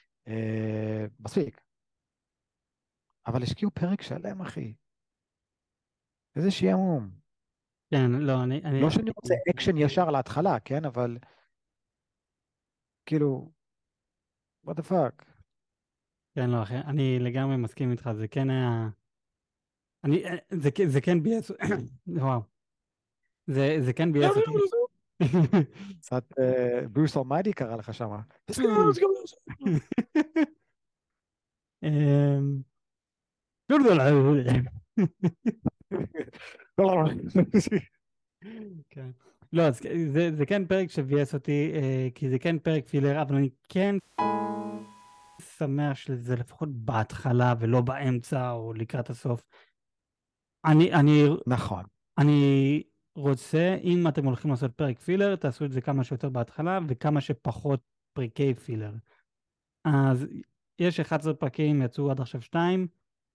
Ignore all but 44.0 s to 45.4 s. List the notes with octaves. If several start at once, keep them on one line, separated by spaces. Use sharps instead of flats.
A2 G#3 G#5 B5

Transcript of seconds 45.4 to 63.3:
שמח שזה לפחות בהתחלה ולא באמצע או לקראת הסוף. אני, אני, נכון. אני רוצה, אם אתם הולכים לעשות פרק פילר, תעשו את זה כמה שיותר בהתחלה וכמה שפחות פרקי פילר. אז יש 11 פרקים, יצאו עד עכשיו 2.